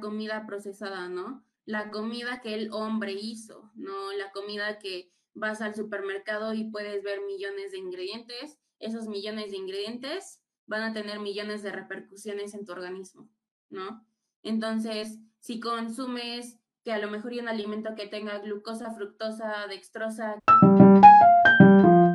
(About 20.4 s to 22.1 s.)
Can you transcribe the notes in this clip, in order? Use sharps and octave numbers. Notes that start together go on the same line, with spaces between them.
E6
G3
G3
G#5
F5
G6
G3
F3